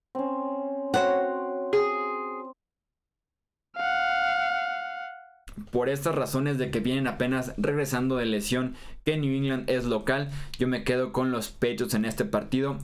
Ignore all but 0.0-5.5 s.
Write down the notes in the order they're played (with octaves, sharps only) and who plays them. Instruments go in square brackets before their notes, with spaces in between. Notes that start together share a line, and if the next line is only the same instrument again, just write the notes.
[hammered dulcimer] C4 C#4
[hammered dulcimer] C4 C6 [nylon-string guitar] F#4 C#5 F#5
[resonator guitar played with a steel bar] G#4
[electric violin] F5 F#5